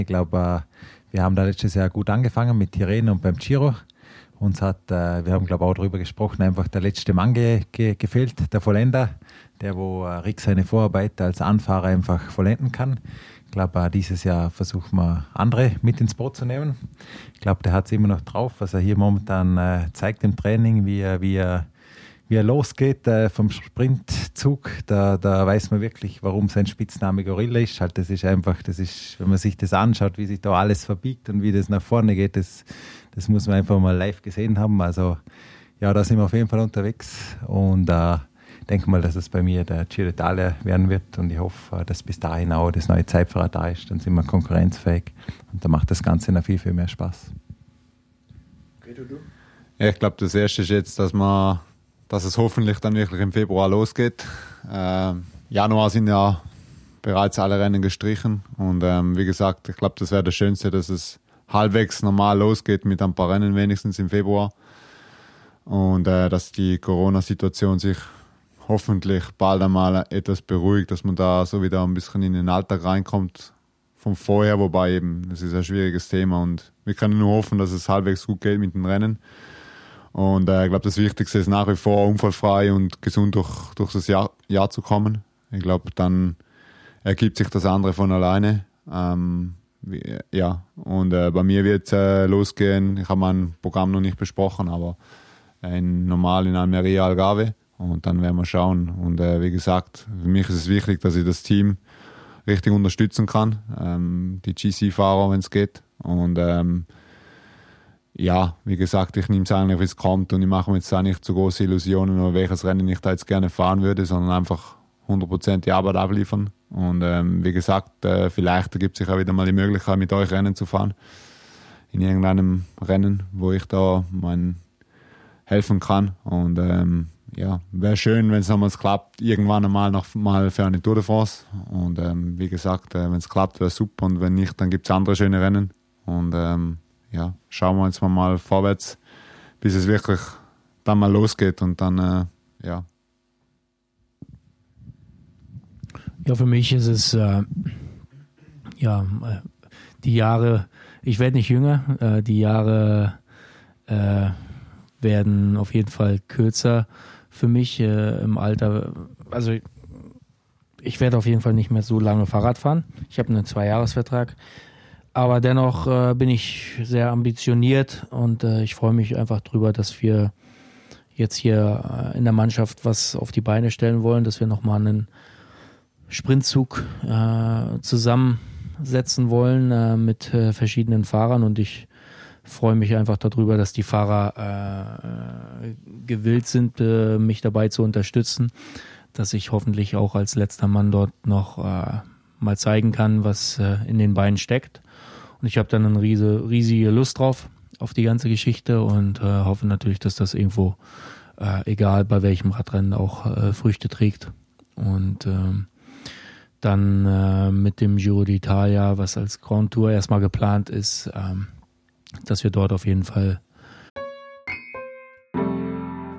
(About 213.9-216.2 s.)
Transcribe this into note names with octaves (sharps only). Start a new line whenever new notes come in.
C#5
C7 C#7 D#7
C5
F2 C3 G3 A3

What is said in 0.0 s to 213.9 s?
Ich glaube, äh, wir haben da letztes Jahr gut angefangen mit Tirreno und beim Giro. Uns hat, äh, wir haben glaube auch darüber gesprochen, einfach der letzte Mann ge ge gefehlt, der Vollender, der wo äh, Rick seine Vorarbeit als Anfahrer einfach vollenden kann. Ich glaube, äh, dieses Jahr versuchen wir andere mit ins Boot zu nehmen. Ich glaube, der hat es immer noch drauf, was er hier momentan äh, zeigt im Training, wie er, wie er, wie er losgeht äh, vom Sprintzug. Da, da weiß man wirklich, warum sein Spitzname Gorilla ist. Halt, das ist einfach, das ist, wenn man sich das anschaut, wie sich da alles verbiegt und wie das nach vorne geht, das das muss man einfach mal live gesehen haben. Also ja, da sind wir auf jeden Fall unterwegs und äh, denke mal, dass es bei mir der Giro d'Italia werden wird und ich hoffe, dass bis dahin auch das neue Zeitfahrrad da ist. Dann sind wir konkurrenzfähig und da macht das Ganze noch viel, viel mehr Spaß. Ja, ich glaube, das Erste ist jetzt, dass man, dass es hoffentlich dann wirklich im Februar losgeht. Äh, Januar sind ja bereits alle Rennen gestrichen und ähm, wie gesagt, ich glaube, das wäre das Schönste, dass es halbwegs normal losgeht mit ein paar Rennen wenigstens im Februar. Und äh, dass die Corona-Situation sich hoffentlich bald einmal etwas beruhigt, dass man da so wieder ein bisschen in den Alltag reinkommt vom vorher, wobei eben, das ist ein schwieriges Thema und wir können nur hoffen, dass es halbwegs gut geht mit den Rennen. Und äh, ich glaube, das Wichtigste ist nach wie vor unfallfrei und gesund durch, durch das Jahr, Jahr zu kommen. Ich glaube, dann ergibt sich das andere von alleine. Ähm, ja, und äh, bei mir wird es äh, losgehen. Ich habe mein Programm noch nicht besprochen, aber ein normal in Almeria Algarve und dann werden wir schauen. Und äh, wie gesagt, für mich ist es wichtig, dass ich das Team richtig unterstützen kann, ähm, die GC-Fahrer, wenn es geht. Und ähm, ja, wie gesagt, ich nehme es eigentlich, wie es kommt und ich mache mir jetzt auch nicht zu große Illusionen, oder welches Rennen ich da jetzt gerne fahren würde, sondern einfach 100% die Arbeit abliefern. Und ähm, wie gesagt, äh, vielleicht ergibt sich auch wieder mal die Möglichkeit, mit euch Rennen zu fahren. In irgendeinem Rennen, wo ich da mein helfen kann. Und ähm, ja, wäre schön, wenn es nochmals klappt, irgendwann einmal noch mal für eine Tour de France. Und ähm, wie gesagt, äh, wenn es klappt, wäre super. Und wenn nicht, dann gibt es andere schöne Rennen. Und ähm, ja, schauen wir uns mal vorwärts, bis es wirklich dann mal losgeht und dann, äh, ja, Ja, für mich ist es äh, ja äh, die Jahre, ich werde nicht jünger, äh, die Jahre äh, werden auf jeden Fall kürzer für mich äh, im Alter. Also ich werde auf jeden Fall nicht mehr so lange Fahrrad fahren. Ich habe einen Zweijahresvertrag. Aber dennoch äh, bin ich sehr ambitioniert und äh, ich freue mich einfach drüber, dass wir jetzt hier äh, in der Mannschaft was auf die Beine stellen wollen, dass wir nochmal einen Sprintzug äh, zusammensetzen wollen äh, mit äh, verschiedenen Fahrern und ich freue mich einfach darüber, dass die Fahrer äh, gewillt sind, äh, mich dabei zu unterstützen, dass ich hoffentlich auch als letzter Mann dort noch mal zeigen kann, was in den Beinen steckt. Und ich habe dann eine riese, riesige Lust drauf, auf die ganze Geschichte und äh, hoffe natürlich, dass das irgendwo, äh, egal bei welchem Radrennen, auch äh, Früchte trägt. Und ähm, dann äh, mit dem Giro d'Italia, was als Grand Tour erstmal geplant ist, ähm, dass wir dort auf jeden Fall